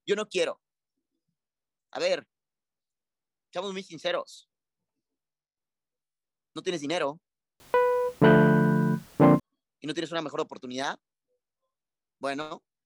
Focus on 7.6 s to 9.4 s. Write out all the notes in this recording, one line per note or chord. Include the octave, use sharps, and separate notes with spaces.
B4
D3 F3 A3 B5 F#6 G6
D3 F3 A#3 C4 D4 C6